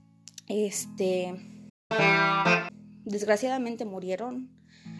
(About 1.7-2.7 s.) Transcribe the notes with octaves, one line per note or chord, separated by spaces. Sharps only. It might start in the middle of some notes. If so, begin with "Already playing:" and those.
A3
E3 G3
F3 A3